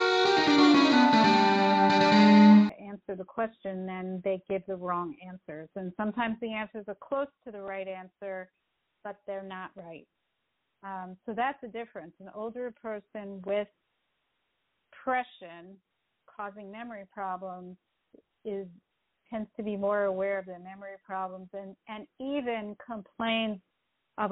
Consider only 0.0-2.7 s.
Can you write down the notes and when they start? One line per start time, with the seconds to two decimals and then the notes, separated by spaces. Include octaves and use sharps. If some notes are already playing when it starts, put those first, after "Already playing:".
Already playing: F#4 A#4
0.25 G4
0.37 D#4
0.47 D4
0.58 D4 F#4
0.66 F4
0.74 C#4 E4
0.83 D#4
0.91 B3 D4
1.13 A3
1.24 G3
1.57 D4
1.90 G3
2.01 G3
2.12 G#3